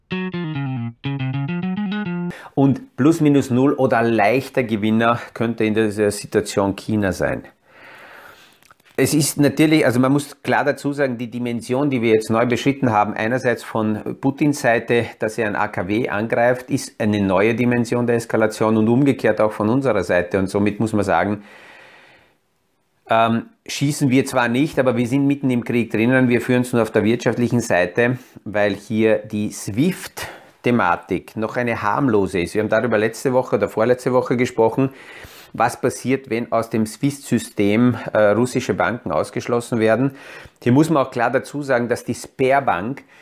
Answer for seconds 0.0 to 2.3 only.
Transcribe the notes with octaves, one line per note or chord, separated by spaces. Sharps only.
F#3
F3
D#3
C#3
C3
A#2
C#3
C3
C#3
F3
F#3
G#3
F#3
G#3
F3